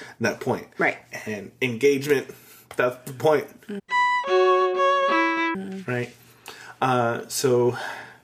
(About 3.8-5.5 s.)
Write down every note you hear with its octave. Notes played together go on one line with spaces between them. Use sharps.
B5
F#4 C#5
C#5
E4